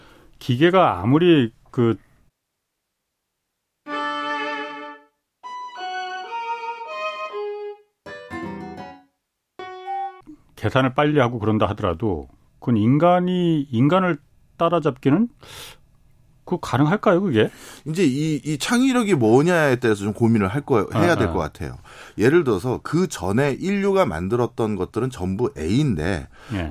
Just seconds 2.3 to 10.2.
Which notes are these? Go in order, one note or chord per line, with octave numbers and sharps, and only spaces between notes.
D4 A4
B5
F#4 F#6
A#4 D#6
D#5 C6
G#4
B4 D5 G#6 A6
B3 E4 F4 C6 A6 C7
E2 G3 C#4 C5 A#5
F#4
C#4 F#5 B5
F#4
G5